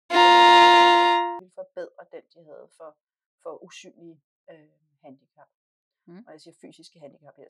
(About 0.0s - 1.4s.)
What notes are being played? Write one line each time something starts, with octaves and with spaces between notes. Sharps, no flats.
F4 A#5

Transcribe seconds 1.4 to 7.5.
ville forbedre den, de havde for, for usynlige øh, handicap. Mm. Og jeg siger fysiske handicap her,